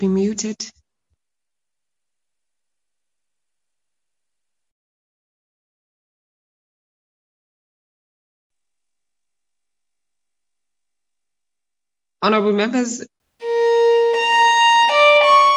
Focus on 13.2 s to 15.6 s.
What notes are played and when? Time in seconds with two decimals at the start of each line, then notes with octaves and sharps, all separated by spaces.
13.45 A#4
14.18 A#5
14.92 D5
15.24 C#6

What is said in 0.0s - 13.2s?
be muted. Honorable members,